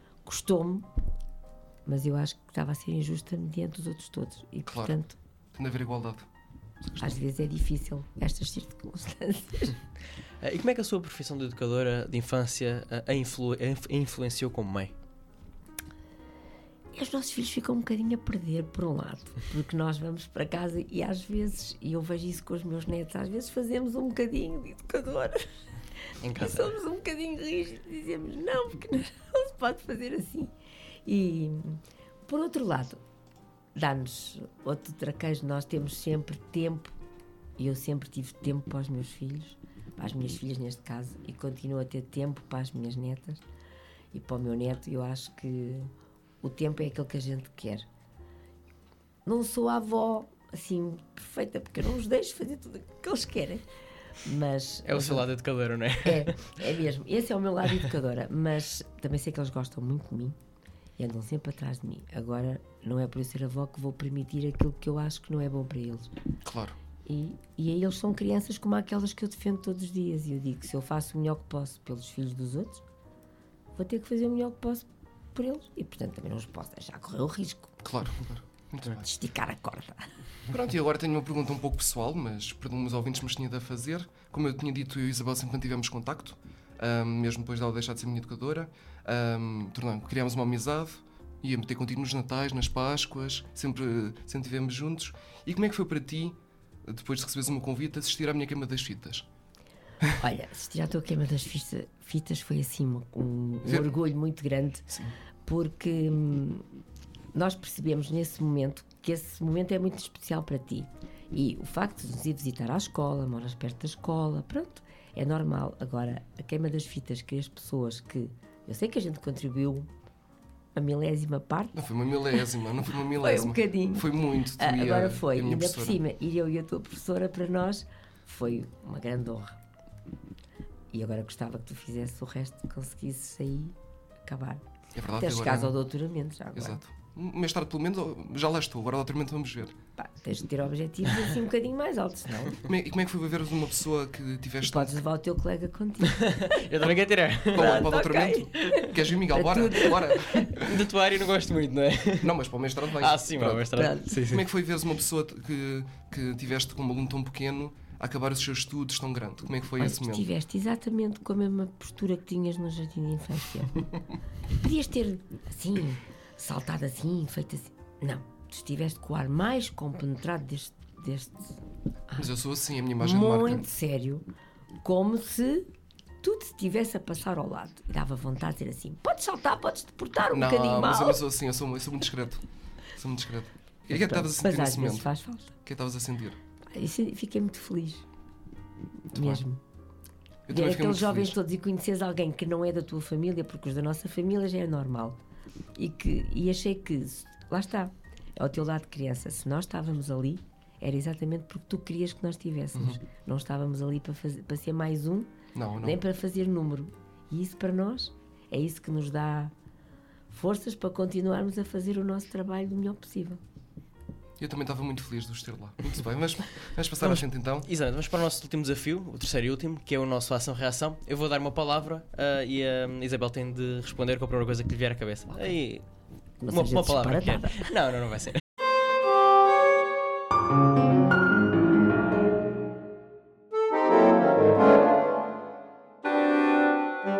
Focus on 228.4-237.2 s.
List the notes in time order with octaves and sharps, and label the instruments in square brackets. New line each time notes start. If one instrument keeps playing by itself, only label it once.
[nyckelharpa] C5
G4
C#5
[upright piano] D6
C#3
C4
F#3
F6
G#2
A1
G#2
B1
G#3
[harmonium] A4
C4 D#4 G4
F#3 A#3 C4 E4 A4
D#3 C#4
G#2 D3 D#3
G#3 A3 B3 C#4 D4 F4
[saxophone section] C4 D4 F#4 G4 B4 D5
G3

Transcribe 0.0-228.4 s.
Custou-me, mas eu acho que estava a ser injusta mediante os outros todos. E, Claro. portanto, Tem de haver igualdade. às vezes é difícil estas circunstâncias. Ah, e como é que a sua profissão de educadora de infância ah, a, influ- a inf- a influenciou como mãe? Os nossos filhos ficam um bocadinho a perder, por um lado, porque nós vamos para casa e às vezes, e eu vejo isso com os meus netos, às vezes fazemos um bocadinho de educadora. E somos um bocadinho rígidos, dizemos não, porque não, não se pode fazer assim. E, por outro lado, dá-nos outro traquejo, nós temos sempre tempo, e eu sempre tive tempo para os meus filhos, para as minhas filhas neste caso, e continuo a ter tempo para as minhas netas e para o meu neto. Eu acho que o tempo é aquilo que a gente quer. Não sou a avó assim perfeita, porque eu não os deixo fazer tudo o que eles querem. Mas, É o seu lado educadora, não é? é, é mesmo. Esse é o meu lado educadora. Mas também sei que eles gostam muito de mim e andam sempre atrás de mim. Agora, não é por eu ser avó que vou permitir aquilo que eu acho que não é bom para eles. Claro. E, e aí eles são crianças como aquelas que eu defendo todos os dias. E eu digo que se eu faço o melhor que posso pelos filhos dos outros, vou ter que fazer o melhor que posso por eles. E portanto também não os posso deixar correr o risco Claro, claro. Muito bem. esticar a corda. Pronto, e agora tenho uma pergunta um pouco pessoal, mas perdão os ouvintes, mas tinha de a fazer. Como eu tinha dito, eu e a Isabel sempre mantivemos contacto, ahm, mesmo depois dela deixar de ser minha educadora. Um, criámos uma amizade, ia ter contigo nos Natais, nas Páscoas, sempre, sempre estivemos juntos. E como é que foi para ti, depois de receberes o meu convite, assistir à minha queima das fitas? Olha, assistir à tua queima das fitas foi assim um, um orgulho muito grande, Sim. porque hum, nós percebemos nesse momento que esse momento é muito especial para ti. E o facto de nos ir visitar à escola, moras perto da escola, pronto, é normal. Agora, a queima das fitas que as pessoas que. Eu sei que a gente contribuiu a milésima parte, Não foi uma milésima, não foi uma foi um milésima. bocadinho. Foi muito. Ah, e a- Agora e foi, a minha ainda por cima, ir eu e a tua professora para nós foi uma grande honra. E agora gostava que tu fizesse o resto, conseguisses aí acabar. É verdade Até chegares ao agora... doutoramento já agora. Exato. Mais tarde, pelo menos, já lá estou. Agora, doutoramento, vamos ver. Pá, tens de ter objetivos assim um bocadinho mais altos, senão Como é, e como é que foi ver uma pessoa que tiveste podes levar o teu colega contigo. Eu também quero tirar. para, o- para o doutoramento? Queres vir, Miguel? Para Bora, bora. Da tua área não gosto muito, não é? Não, mas para o mestrado vem. Ah, sim, Pronto. mas mestrado. Pronto. Sim, sim. Como é que foi veres uma pessoa que, que tiveste com um aluno tão pequeno a acabar os seus estudos tão grande? Como é que foi Olha, esse momento? estiveste exatamente com a mesma postura que tinhas no jardim de infância. Podias ter assim, saltado assim, feito assim. Não, tu estiveste com o ar mais compenetrado deste, deste Mas eu sou assim, a minha imagem de muito marca. sério, como se tudo se estivesse a passar ao lado. E dava vontade de dizer assim: podes saltar, podes te portar um Não, bocadinho mas eu mal. não sou assim, eu sou, eu sou muito discreto. Sou muito discreto. E o que é que estavas a sentir Mas nesse momento? faz falta. O que é que estavas a sentir? Isso, fiquei muito feliz. Mesmo. Eu também fiquei aqueles muito jovens feliz. todos e conheceres alguém que não é da tua família, porque os da nossa família já é normal. E, que, e achei que, lá está, é o teu lado de criança. Se nós estávamos ali, era exatamente porque tu querias que nós estivéssemos. Uhum. Não estávamos ali para, fazer, para ser mais um, Não, não. nem para fazer número. E isso para nós é isso que nos dá forças para continuarmos a fazer o nosso trabalho do melhor possível. Eu também estava muito feliz de os ter lá. Muito bem, mas vamos passar à frente então. Exato, vamos para o nosso último desafio, o terceiro e último, que é o nosso ação-reação. Eu vou dar uma palavra ah, e a Isabel tem de responder com a primeira coisa que lhe vier à cabeça. Aí, Não uma, uma palavra. é. disparatada. Não, não, não vai ser.